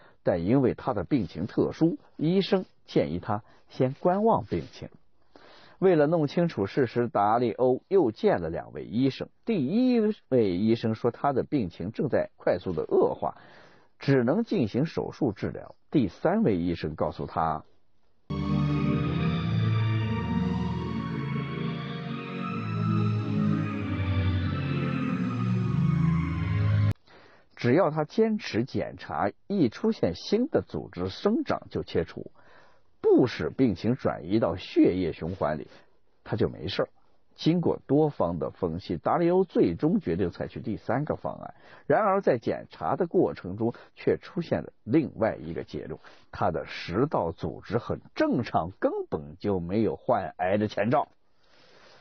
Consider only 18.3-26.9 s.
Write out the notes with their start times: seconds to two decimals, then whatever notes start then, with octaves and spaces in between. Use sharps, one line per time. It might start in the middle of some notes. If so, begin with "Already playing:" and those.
Already playing: D#2 D3 G3 A#3 D4 C#6
18.38 D#6
18.70 F2 C3 E3 G3 A#3 D#6
19.01 D6
19.31 A2 E3 A3
19.63 A#5
19.94 E2 B2 F#3 A#3
20.25 B5
20.56 C#3 E3 A3 C#6
20.87 C#6
21.19 C#3 E3 G3 A#3
21.50 D6
21.80 C#3 F#3 A#3 D#6
22.12 E6
22.43 A2 E3 G#3 E6
22.74 D#6
23.05 G#2 D#3 G#3 C#4
23.36 D#6
23.67 F#2 D#3 F#3 B3 D4 D6
24.29 C#3 F3 A3 C4 E6
24.61 D#6
24.92 A#2 F#3 B3
25.23 D#6
25.53 E2 C#3 E3 C#6
25.85 C6
26.16 G#2 D#3 G#3 C#4
26.47 C#6